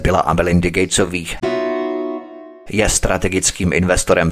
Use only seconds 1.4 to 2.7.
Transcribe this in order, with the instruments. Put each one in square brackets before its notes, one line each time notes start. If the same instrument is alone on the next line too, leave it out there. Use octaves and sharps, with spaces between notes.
[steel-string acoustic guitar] B3 D#4 F4 F#4 C#5 E5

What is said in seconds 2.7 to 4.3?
je strategickým investorem